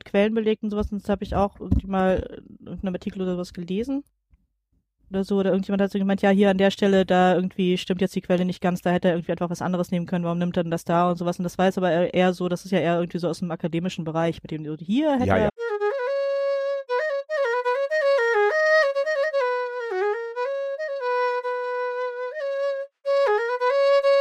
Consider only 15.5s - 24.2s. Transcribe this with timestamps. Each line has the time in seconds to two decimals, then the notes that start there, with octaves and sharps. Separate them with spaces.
15.57 A#4
15.69 G#4
15.79 G#4
15.90 C#5
15.98 B4
16.06 C#5
16.88 B4
16.99 D#5
17.09 C#5
17.29 D#5
17.37 C#5
17.44 A#4
17.53 B4
17.63 B4
17.75 C#5
17.90 D#5
18.01 C#5
18.17 A#4
18.34 G#4
18.50 D#5
18.82 C#5
18.94 C#5
19.04 D#5
19.15 C#5
19.23 D#5
19.32 C#5
19.40 B4
19.79 A#4
19.91 F#4
20.01 G#4
20.13 A#4
20.34 B4
20.45 C#5
20.78 D#5
20.88 C#5
21.00 B4
21.42 B4
22.31 D#5
22.40 C#5
23.05 C#5
23.26 G#4
23.37 A#4
23.48 B4
23.59 B4
23.70 C#5
24.02 C#5